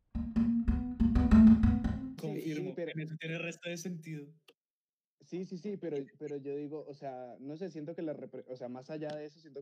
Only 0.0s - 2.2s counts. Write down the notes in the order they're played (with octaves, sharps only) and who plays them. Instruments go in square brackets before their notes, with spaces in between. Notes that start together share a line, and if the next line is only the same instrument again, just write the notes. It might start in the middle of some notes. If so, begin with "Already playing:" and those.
[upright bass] A#3
A#3
B3
A#3
B3
A3
A#3
B3
C4